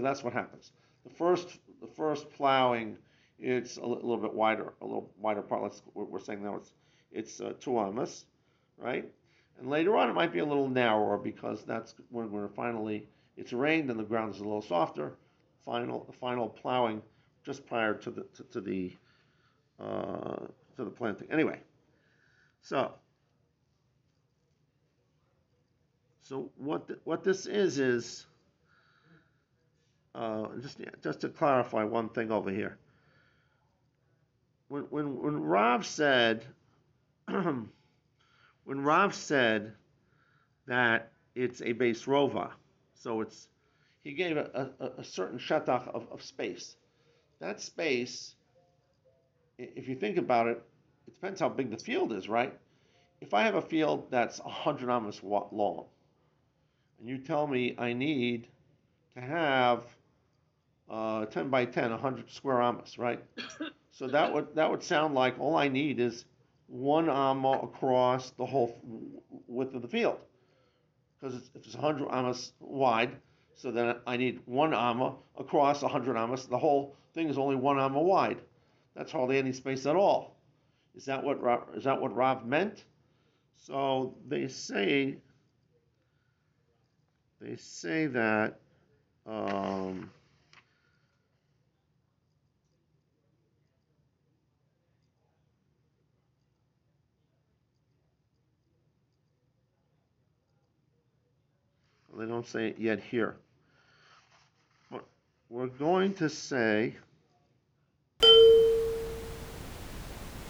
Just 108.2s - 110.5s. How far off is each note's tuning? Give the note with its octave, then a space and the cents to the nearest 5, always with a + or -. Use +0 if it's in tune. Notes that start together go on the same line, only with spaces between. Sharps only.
A#4 -45